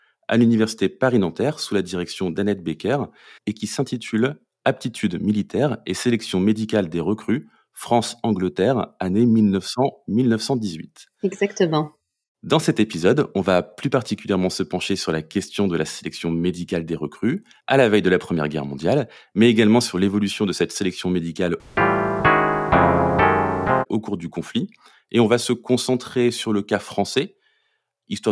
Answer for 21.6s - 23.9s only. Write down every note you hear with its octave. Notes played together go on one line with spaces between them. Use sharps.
A2 E3 G3 F4 G4
D#3 G#3 C#4 E4 F#4 G#4
F2 C#3 E3 G#3 C4
F#2 D#3 G#3 C#4 G4 A4
C3 F3 G#3 C4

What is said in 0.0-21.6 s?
à l'université Paris-Nanterre sous la direction d'Annette Becker et qui s'intitule Aptitude militaire et sélection médicale des recrues France-Angleterre, année 1900-1918. Exactement. Dans cet épisode, on va plus particulièrement se pencher sur la question de la sélection médicale des recrues à la veille de la Première Guerre mondiale, mais également sur l'évolution de cette sélection médicale